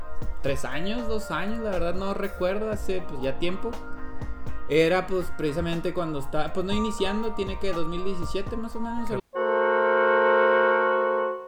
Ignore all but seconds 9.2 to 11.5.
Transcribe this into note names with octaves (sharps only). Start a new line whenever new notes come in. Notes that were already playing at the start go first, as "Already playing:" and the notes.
A3 F#4 A4 A#4 C5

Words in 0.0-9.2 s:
tres años, dos años, la verdad no recuerdo, hace pues ya tiempo. Era pues precisamente cuando está, pues no iniciando, tiene que 2017 más o menos Creo